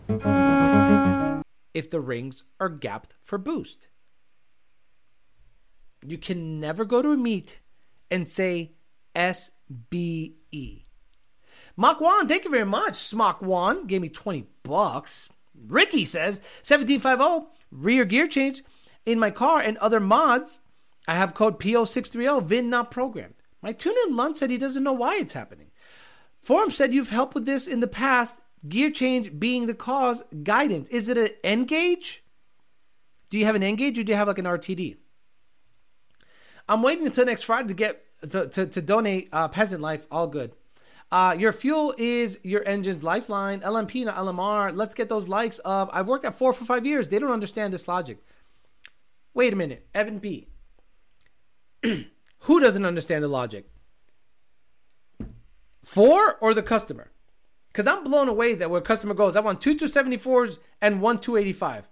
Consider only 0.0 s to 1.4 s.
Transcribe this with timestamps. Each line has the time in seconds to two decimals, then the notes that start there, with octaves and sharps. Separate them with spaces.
0.09 A2 A3
0.24 G#2 G#3 C#4
0.36 F#2 F#3
0.43 D#3
0.49 E2 E3
0.60 E2 E3
0.72 G#2 G#3
0.88 G#2 G#3
1.04 F#2 F#3
1.20 D#3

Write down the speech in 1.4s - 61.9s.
if the rings are gapped for boost? You can never go to a meet and say SBE. Mach Wan, thank you very much. Smock Wan gave me 20 bucks. Ricky says 1750 rear gear change in my car and other mods. I have code PO630 VIN not programmed. My tuner Lund said he doesn't know why it's happening. Forum said you've helped with this in the past, gear change being the cause, guidance. Is it an nGauge? Do you have an nGauge or do you have like an RTD? I'm waiting until next Friday to get to, to, to donate uh, Peasant Life. All good. Uh, your fuel is your engine's lifeline. LMP, not LMR. Let's get those likes up. I've worked at four for five years. They don't understand this logic. Wait a minute. Evan P. Who doesn't understand the logic? Ford or the customer? Because I'm blown away that where customer goes, I want two 274s and one 285.